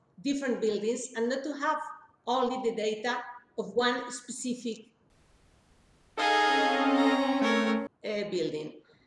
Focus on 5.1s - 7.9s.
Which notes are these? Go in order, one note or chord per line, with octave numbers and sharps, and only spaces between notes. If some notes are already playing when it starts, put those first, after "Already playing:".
D#4 G#4 A4 D#5 F5
C4 C#4
A#5
A3 A#4 C#5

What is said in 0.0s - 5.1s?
different buildings and not to have only the data of one specific